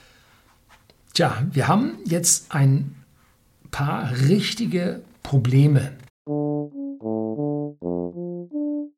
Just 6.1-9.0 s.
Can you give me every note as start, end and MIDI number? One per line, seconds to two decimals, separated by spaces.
6.28 6.62 50
6.74 6.92 61
7.03 7.32 45
7.36 7.67 50
7.82 8.06 41
8.15 8.42 53
8.53 8.83 62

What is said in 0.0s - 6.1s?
Tja, wir haben jetzt ein paar richtige Probleme